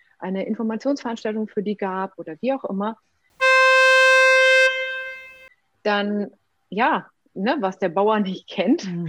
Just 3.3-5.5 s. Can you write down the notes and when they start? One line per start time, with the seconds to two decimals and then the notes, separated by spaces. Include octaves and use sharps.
3.41 C5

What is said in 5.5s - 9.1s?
dann ja, ne, was der Bauer nicht kennt, mhm.